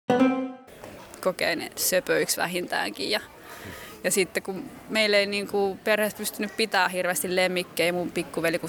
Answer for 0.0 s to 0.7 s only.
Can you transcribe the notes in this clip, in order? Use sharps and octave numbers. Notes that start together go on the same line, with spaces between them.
B3
C4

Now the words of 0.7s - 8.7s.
kokee ne söpöiksi vähintäänkin ja Ja sitten kun meillä ei niin kuin perheessä pystynyt pitää hirveästi lemmikkejä, mun pikkuveli kun